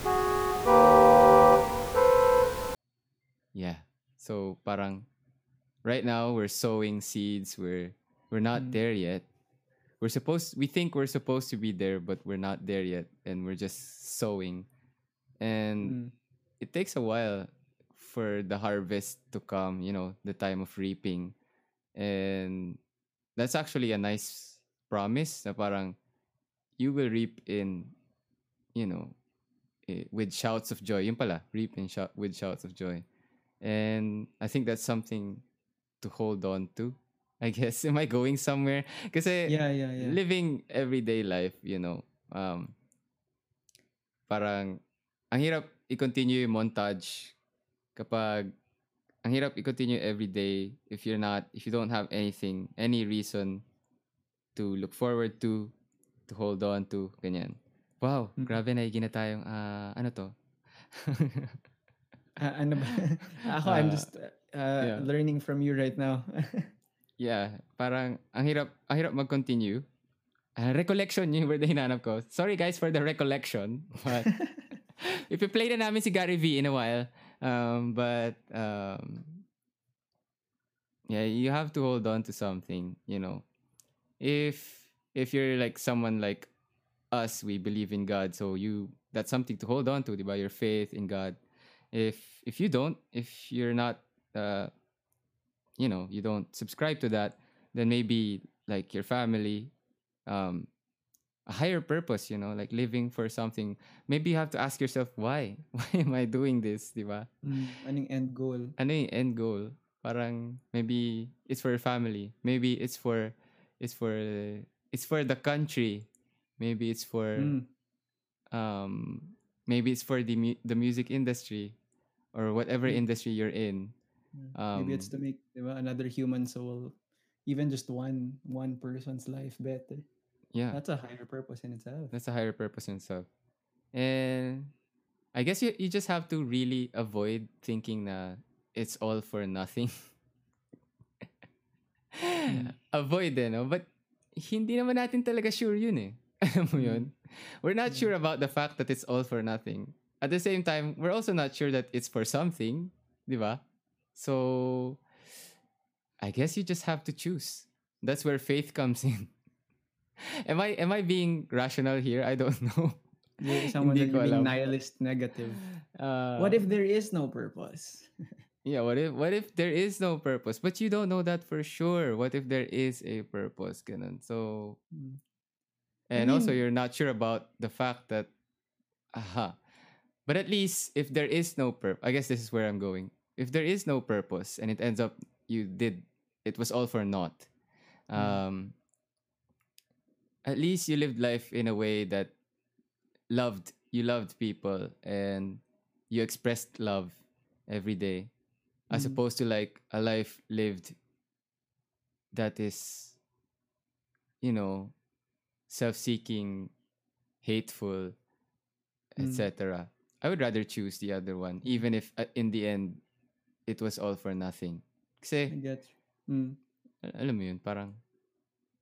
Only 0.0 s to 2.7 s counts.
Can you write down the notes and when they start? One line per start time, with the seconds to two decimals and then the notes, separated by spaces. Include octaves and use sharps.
0.05 F#4 G#4
0.66 D#2 A#3 G4 B4 D6
1.95 A4 B4 C5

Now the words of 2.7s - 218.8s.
Yeah. So parang right now we're sowing seeds. We're we're not Mm. there yet. We're supposed we think we're supposed to be there, but we're not there yet, and we're just sowing. And Mm. it takes a while for the harvest to come, you know, the time of reaping. And that's actually a nice promise na parang you will reap in, you know, eh, with shouts of joy. Yung pala, reap in shout, with shouts of joy. And I think that's something to hold on to. I guess. Am I going somewhere? Kasi Yeah, yeah, yeah. living everyday life, you know, um, parang, ang hirap i-continue yung montage kapag, ang hirap i-continue every day if you're not, if you don't have anything, any reason to look forward to, to hold on to, ganyan. Wow, grabe na na tayong, ah, ano to? Ah, ano ba? Ako, I'm Ah, just uh, yeah. learning from you right now. Yeah, parang ang hirap ang hirap mag-continue. Ah, recollection yung word na hinanap ko. Sorry guys for the recollection. But if you play na namin si Gary V in a while. Um, but um, yeah, you have to hold on to something, you know. If if you're like someone like us, we believe in God, so you that's something to hold on to, diba? Your faith in God. If if you don't, if you're not uh you know you don't subscribe to that then maybe like your family um a higher purpose you know like living for something. Maybe you have to ask yourself why? Why am i doing this? Diba mm, anong end goal? ano yung end goal? Parang maybe it's for your family. Maybe it's for it's for it's for the country maybe it's for Mm, um maybe it's for the mu- the music industry or whatever Mm. industry you're in maybe it's um, to make diba, another human soul, even just one one person's life better. yeah That's a higher purpose in itself. That's a higher purpose and stuff. And I guess you you just have to really avoid thinking that it's all for nothing. avoid eh, no? But hindi naman natin talaga sure yun eh. Alam mo yun? Mm. We're not sure mm. about the fact that it's all for nothing. At the same time, we're also not sure that it's for something. Di ba? So, I guess you just have to choose. That's where faith comes in. am I am I being rational here? I don't know. You're someone Hindi that ko you're alam. being nihilist negative. Uh, what if there is no purpose? Yeah, what if what if there is no purpose? But you don't know that for sure. What if there is a purpose? Ganun. So mm. Mm. and also you're not sure about the fact that aha. But at least if there is no purpose, I guess this is where I'm going. If there is no purpose and it ends up you did it was all for naught. Um at least you lived life in a way that loved you loved people and you expressed love every day as Mm. opposed to like a life lived that is you know self-seeking hateful Mm. etc i would rather choose the other one even if uh, in the end it was all for nothing I kasi get mm, al- alam mo yun parang